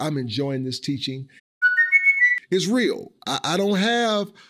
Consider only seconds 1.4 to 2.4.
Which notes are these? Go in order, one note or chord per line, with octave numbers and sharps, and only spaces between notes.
F#6
A#6
C#7
C#7
B6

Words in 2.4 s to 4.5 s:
It's real. I, I don't have